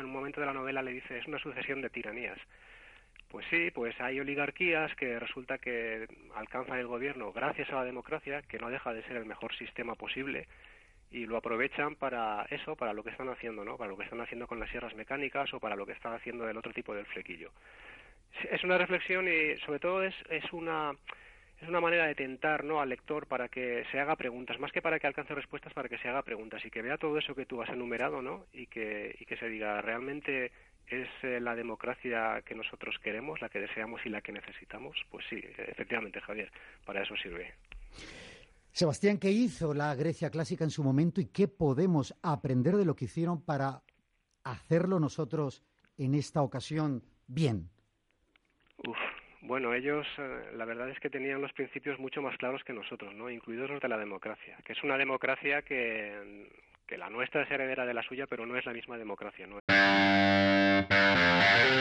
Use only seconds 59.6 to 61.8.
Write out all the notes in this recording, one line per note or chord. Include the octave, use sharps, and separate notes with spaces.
G2
G2
F2
G2
A#2
C3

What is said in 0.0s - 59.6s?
En un momento de la novela le dice, es una sucesión de tiranías. Pues sí, pues hay oligarquías que resulta que alcanzan el gobierno gracias a la democracia, que no deja de ser el mejor sistema posible, y lo aprovechan para eso, para lo que están haciendo, ¿no? Para lo que están haciendo con las sierras mecánicas o para lo que están haciendo el otro tipo del flequillo. Es una reflexión y sobre todo es, es una es una manera de tentar ¿no? al lector para que se haga preguntas, más que para que alcance respuestas, para que se haga preguntas y que vea todo eso que tú has enumerado ¿no? y, que, y que se diga, ¿realmente es eh, la democracia que nosotros queremos, la que deseamos y la que necesitamos? Pues sí, efectivamente, Javier, para eso sirve. Sebastián, ¿qué hizo la Grecia clásica en su momento y qué podemos aprender de lo que hicieron para hacerlo nosotros en esta ocasión bien? Uf, bueno, ellos eh, la verdad es que tenían los principios mucho más claros que nosotros, ¿no? Incluidos los de la democracia, que es una democracia que, que la nuestra es heredera de la suya, pero no es la misma democracia, ¿no?